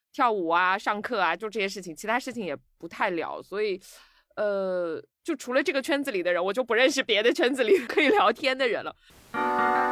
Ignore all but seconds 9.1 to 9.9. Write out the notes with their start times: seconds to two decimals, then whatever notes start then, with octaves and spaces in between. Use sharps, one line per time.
9.34 A#3 B3 D4 F#4
9.59 A#3
9.75 C4